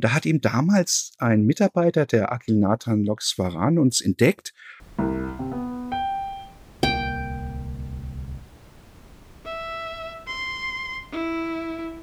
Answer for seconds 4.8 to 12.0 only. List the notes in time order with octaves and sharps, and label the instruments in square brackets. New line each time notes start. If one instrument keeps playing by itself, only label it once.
[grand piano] C2
C3
B3
G5
[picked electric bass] D1 C2 A#3 [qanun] G5
[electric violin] E5
C6
E4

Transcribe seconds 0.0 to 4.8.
da hat ihm damals ein Mitarbeiter, der Akil Nathan Loxvaran, uns entdeckt